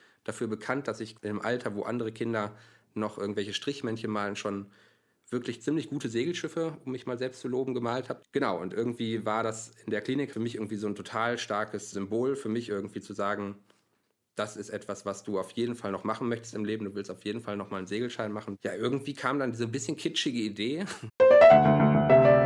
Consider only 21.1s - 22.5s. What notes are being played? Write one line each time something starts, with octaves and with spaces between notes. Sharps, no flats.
C5
D5
E5
D2 F#5
D2
D2
D2
C3 E5
D5